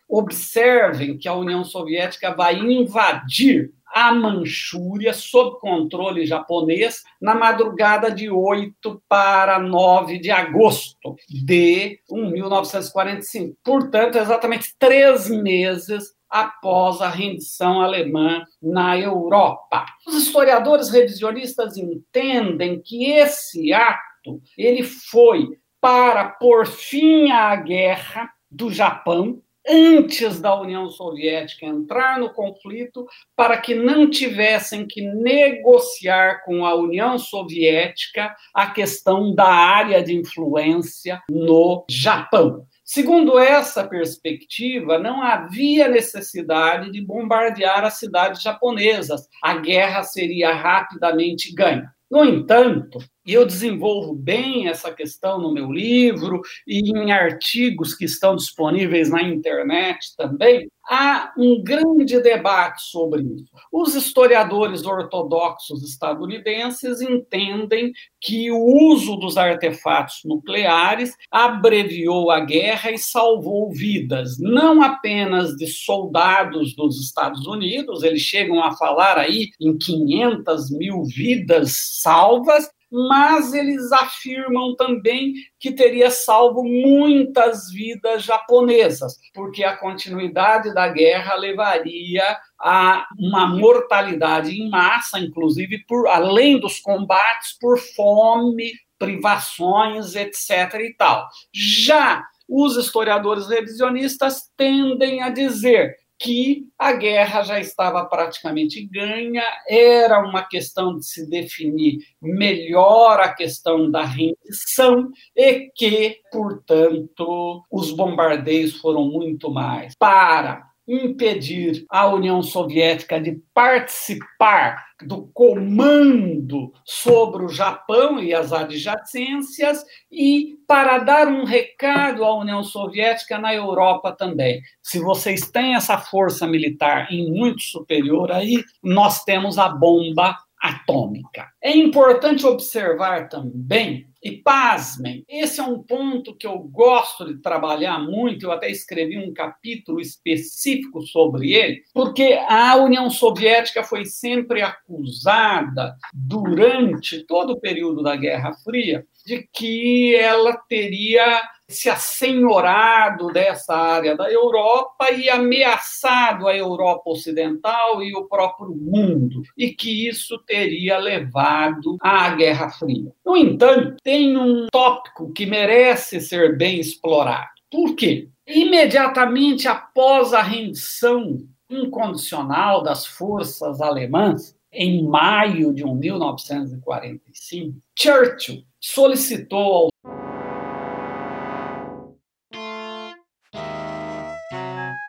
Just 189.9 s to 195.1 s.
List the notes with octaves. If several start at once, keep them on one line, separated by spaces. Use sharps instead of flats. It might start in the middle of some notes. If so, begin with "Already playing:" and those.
D2 G2 C#3 E3 B3
A3 F4
D#2 D#3 G#3 E5
C3 F#3
G#5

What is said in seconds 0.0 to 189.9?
Observem que a União Soviética vai invadir a Manchúria sob controle japonês na madrugada de 8 para 9 de agosto de 1945. Portanto, exatamente três meses após a rendição alemã na Europa. Os historiadores revisionistas entendem que esse ato ele foi para por fim à guerra do Japão antes da União Soviética entrar no conflito, para que não tivessem que negociar com a União Soviética a questão da área de influência no Japão. Segundo essa perspectiva, não havia necessidade de bombardear as cidades japonesas. A guerra seria rapidamente ganha. No entanto, e eu desenvolvo bem essa questão no meu livro e em artigos que estão disponíveis na internet também. Há um grande debate sobre isso. Os historiadores ortodoxos estadunidenses entendem que o uso dos artefatos nucleares abreviou a guerra e salvou vidas, não apenas de soldados dos Estados Unidos, eles chegam a falar aí em 500 mil vidas salvas, mas eles afirmam também que teria salvo muitas vidas japonesas, porque a continuidade da guerra levaria a uma mortalidade em massa, inclusive por além dos combates por fome, privações, etc. e tal. Já os historiadores revisionistas tendem a dizer que a guerra já estava praticamente ganha, era uma questão de se definir melhor a questão da rendição e que, portanto, os bombardeios foram muito mais. Para impedir a União Soviética de participar do comando sobre o Japão e as adjacências e para dar um recado à União Soviética na Europa também. Se vocês têm essa força militar em muito superior aí, nós temos a bomba atômica. É importante observar também e pasmem, esse é um ponto que eu gosto de trabalhar muito, eu até escrevi um capítulo específico sobre ele, porque a União Soviética foi sempre acusada, durante todo o período da Guerra Fria, de que ela teria se assenhorado dessa área da Europa e ameaçado a Europa Ocidental e o próprio mundo, e que isso teria levado à Guerra Fria. No entanto, tem um tópico que merece ser bem explorado. Por quê? Imediatamente após a rendição incondicional das forças alemãs, em maio de 1945, Churchill solicitou ao